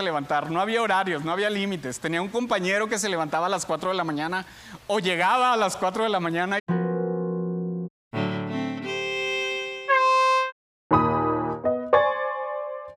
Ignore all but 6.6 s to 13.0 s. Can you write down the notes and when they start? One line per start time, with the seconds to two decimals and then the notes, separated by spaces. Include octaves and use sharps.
6.68 F3 B3 C#4 F#4 A#4
8.13 A2 D3 F#3
8.48 A3 C4
8.84 G4 C5
9.90 C5
10.91 D#2 A#2 B5 D#6
11.64 B3 D#5
11.93 C5 D5 G#5 C#6 G#6 A6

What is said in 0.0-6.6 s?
levantar. No había horarios, no había límites. Tenía un compañero que se levantaba a las 4 de la mañana o llegaba a las 4 de la mañana